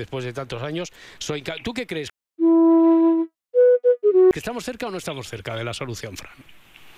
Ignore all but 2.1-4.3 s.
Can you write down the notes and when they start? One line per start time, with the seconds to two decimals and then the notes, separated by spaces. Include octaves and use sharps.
2.40 E4
3.55 B4
3.84 B4
4.03 G#4
4.13 F#4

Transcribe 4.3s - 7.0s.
¿Que estamos cerca o no estamos cerca de la solución, Fran?